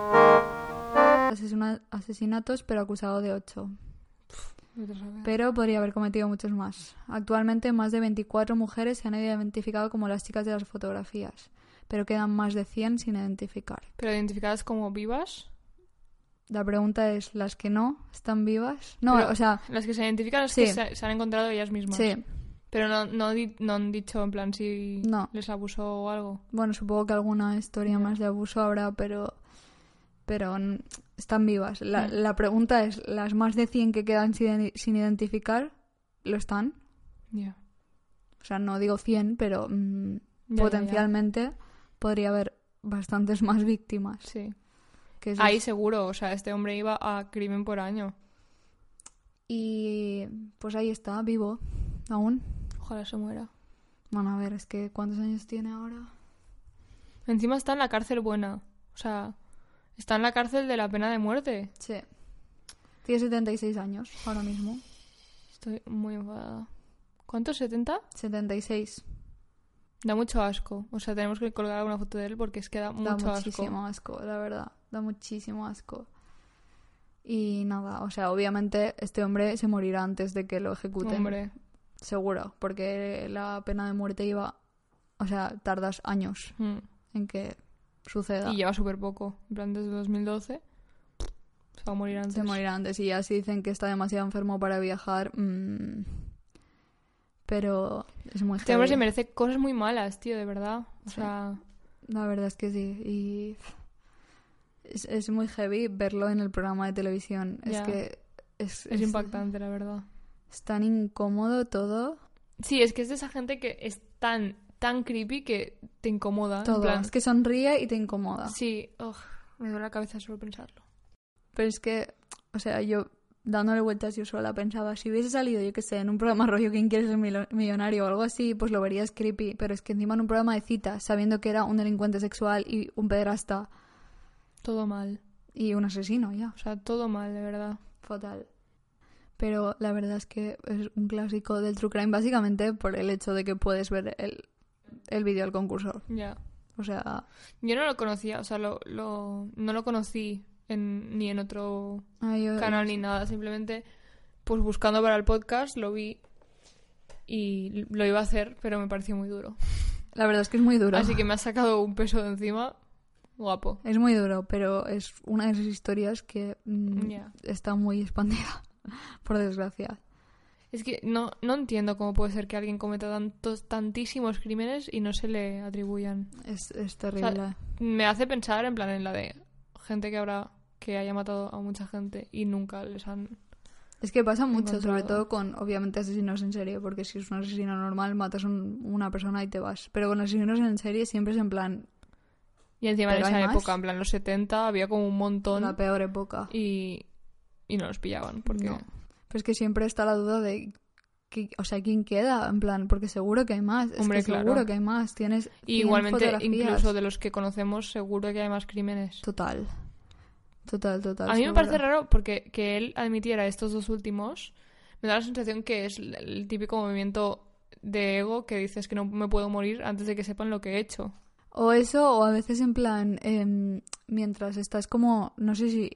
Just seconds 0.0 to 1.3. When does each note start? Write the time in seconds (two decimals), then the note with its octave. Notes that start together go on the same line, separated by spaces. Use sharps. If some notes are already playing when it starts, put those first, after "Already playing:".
Already playing: G#3
0.13 D#3 A#3 A#4
0.41 D#3
0.69 A#3
0.95 C4 D4 D5